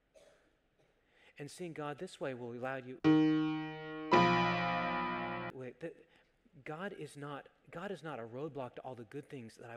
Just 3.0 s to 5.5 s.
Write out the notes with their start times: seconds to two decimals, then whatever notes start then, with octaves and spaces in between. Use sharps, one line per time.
3.04 D#3
4.12 B1 F3 B5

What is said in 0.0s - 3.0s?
And seeing God this way will allow you.